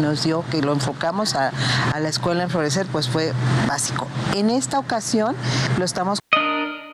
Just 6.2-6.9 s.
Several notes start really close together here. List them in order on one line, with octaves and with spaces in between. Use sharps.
D#5 D4 A#4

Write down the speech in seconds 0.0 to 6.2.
nos dio, que lo enfocamos a, a la escuela en florecer, pues fue básico. En esta ocasión lo estamos